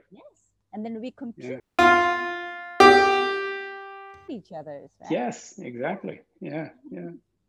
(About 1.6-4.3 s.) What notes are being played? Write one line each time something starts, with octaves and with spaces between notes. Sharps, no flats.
F4
G4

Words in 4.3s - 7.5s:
each other. Right? Yes, exactly. Yeah, yeah.